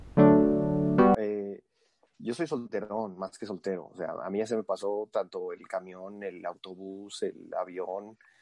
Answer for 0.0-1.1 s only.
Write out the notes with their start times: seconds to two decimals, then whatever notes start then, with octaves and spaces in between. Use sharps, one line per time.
0.17 D3 F#3 A3 D4
0.98 G3 B3 F#4